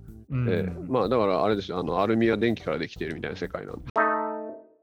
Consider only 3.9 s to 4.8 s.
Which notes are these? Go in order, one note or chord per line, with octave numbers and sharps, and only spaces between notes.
A3 D#4